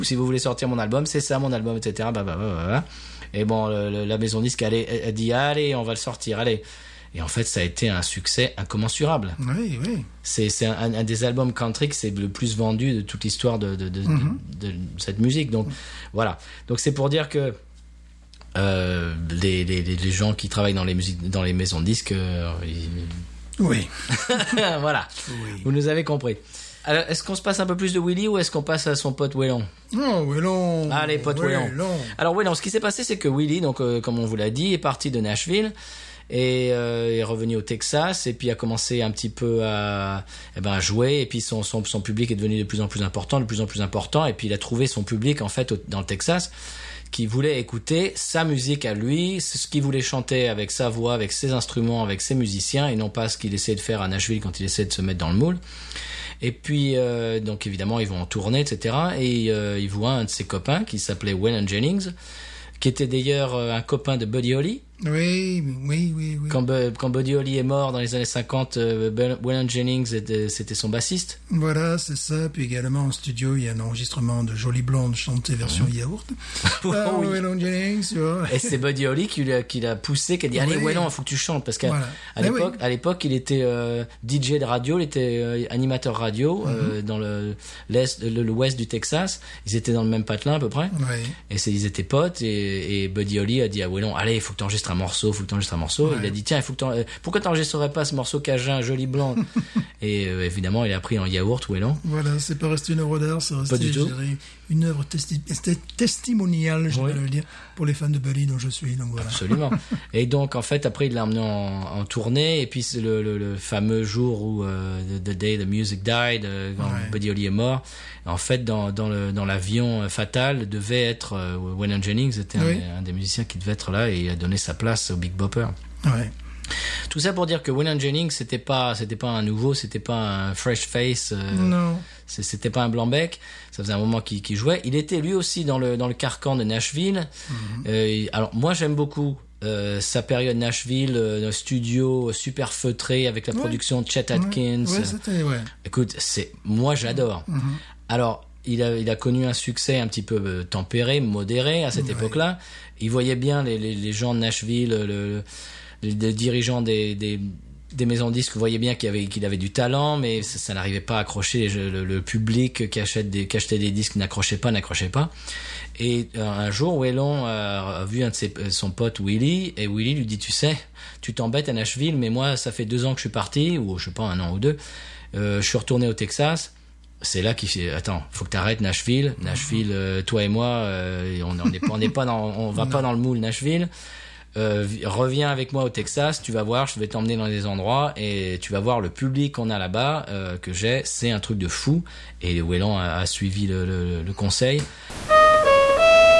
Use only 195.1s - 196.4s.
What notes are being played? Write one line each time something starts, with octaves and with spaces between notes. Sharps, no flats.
D#5
C#5
E5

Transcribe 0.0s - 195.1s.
Si vous voulez sortir mon album, c'est ça mon album, etc. Bah, bah, bah, bah, bah. Et bon, le- le- la maison disque elle, est- elle dit allez, on va le sortir, allez. Et en fait, ça a été un succès incommensurable. Oui, oui. C'est un, un des albums country que c'est le plus vendu de toute l'histoire de, de, de, cette musique. Donc voilà. Donc c'est pour dire que euh, les, les, les gens qui travaillent dans les musiques dans les maisons de disques, euh, ils- Oui. voilà. Oui. Vous nous avez compris. Alors, est-ce qu'on se passe un peu plus de Willy ou est-ce qu'on passe à son pote Wellon? Non, Wellon. Allez, pote. Wellon. Alors Wellon, ce qui s'est passé, c'est que Willy, donc euh, comme on vous l'a dit, est parti de Nashville et euh, est revenu au Texas et puis a commencé un petit peu à, eh ben, à jouer et puis son, son, son public est devenu de plus en plus important, de plus en plus important et puis il a trouvé son public en fait dans le Texas qui voulait écouter sa musique à lui, ce qu'il voulait chanter avec sa voix, avec ses instruments, avec ses musiciens et non pas ce qu'il essayait de faire à Nashville quand il essayait de se mettre dans le moule. Et puis, euh, donc évidemment, ils vont en tournée, etc. Et euh, il voit un de ses copains qui s'appelait Waylon Jennings, qui était d'ailleurs euh, un copain de Buddy Holly. Oui, oui, oui, oui. Quand, Bu- quand Buddy Holly est mort dans les années 50, euh, Waylon Jennings était- c'était son bassiste. Voilà, c'est ça. Puis également en studio, il y a un enregistrement de Jolie Blonde chantée version yaourt. Ah, Oui. Wellon Jennings, tu vois. Et c'est Buddy Holly qui l'a, qui l'a poussé, qui a dit allez Oui. Waylon, il faut que tu chantes parce qu'à Voilà. l'époque, à l'époque, il était euh, DJ de radio, il était euh, animateur radio euh, Mhm. dans le l'est, le- l'ouest du Texas. Ils étaient dans le même patelin à peu près. Oui. Et ils étaient potes et, et Buddy Holly a dit à Wellon, allez, il faut que tu enregistres un morceau, il faut que tu enregistres un morceau. Ouais. Il a dit, tiens, il faut que euh, pourquoi t'enregistrerais pas ce morceau cajun, joli blanc Et euh, évidemment, il a pris en yaourt Wellon. Voilà, c'est pas resté une œuvre d'art, c'est resté, Pas du tout. dirais, une œuvre testi- esti- testimoniale, je vais le dire, pour les fans de Buddy dont je suis. Donc voilà. Absolument. et donc, en fait, après, il l'a emmené en, en tournée. Et puis, le, le, le fameux jour où euh, the, the day the music died, euh, quand Ouais. Buddy Holly est mort. En fait, dans, dans l'avion fatal, devait être Waylon Jennings était un Oui. un, des musiciens qui devait être là et il a donné sa place au Big Bopper. Ouais. Tout ça pour dire que Waylon Jennings c'était pas c'était pas un nouveau, c'était pas un fresh face, euh, Non. c'était pas un blanc bec. Ça faisait un moment qu'il jouait. Il était lui aussi dans le dans le carcan de Nashville. Euh, alors moi j'aime beaucoup. euh, sa période Nashville, euh, un studio super feutré avec la Ouais. production de Chet Atkins. Ouais, c'était, ouais. Écoute, c'est moi j'adore. Mhm. Alors, il a, il a connu un succès un petit peu euh, tempéré, modéré à cette Ouais. époque-là. Il voyait bien les, les, les gens de Nashville, le, le- les dirigeants des, des, des maisons de disques voyez bien qu'il avait qu'il avait du talent mais ça, ça n'arrivait pas à accrocher les- le, le public qui achète des qui achetait des disques n'accrochait pas n'accrochait pas et euh, un jour Wellon a, a vu un de ses, euh, son pote Willy et Willy lui dit tu sais tu t'embêtes à Nashville mais moi ça fait deux ans que je suis parti ou je sais pas un an ou deux euh, je suis retourné au Texas c'est là qu'il fait attends faut que t'arrêtes Nashville. Nashville euh, toi et moi euh, on n'est pas on n'est pas dans on va pas dans le moule Nashville. Euh, vi- reviens avec moi au Texas, tu vas voir, je vais t'emmener dans des endroits et tu vas voir le public qu'on a là-bas euh, que j'ai, c'est un truc de fou. Et Whelan a, a suivi le, le- le conseil.